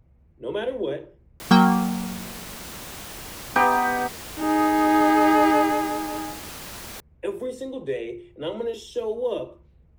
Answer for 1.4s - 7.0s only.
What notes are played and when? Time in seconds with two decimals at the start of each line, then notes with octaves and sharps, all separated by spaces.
1.51 F#3 A#3 G5
3.56 B3 D#4 G4
4.40 D#4 G#4